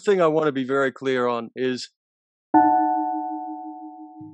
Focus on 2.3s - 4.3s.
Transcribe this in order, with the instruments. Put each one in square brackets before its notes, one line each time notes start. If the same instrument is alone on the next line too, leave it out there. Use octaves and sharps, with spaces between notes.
[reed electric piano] D#4 F#5 A5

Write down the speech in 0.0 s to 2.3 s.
thing i want to be very clear on is